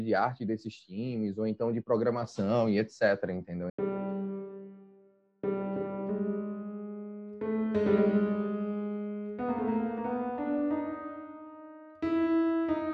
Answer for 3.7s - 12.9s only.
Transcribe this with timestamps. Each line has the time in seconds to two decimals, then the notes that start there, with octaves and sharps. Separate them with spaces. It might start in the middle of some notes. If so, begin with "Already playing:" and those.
3.78 G3
5.43 G3
5.76 G3
6.09 G#3
7.41 A3
7.75 G#3
7.86 G3
7.97 G#3
9.39 B3
9.48 A#3
9.58 A3
9.67 A#3
9.97 A#3
10.04 B3
10.38 D4
10.71 D#4
12.02 E4
12.69 D#4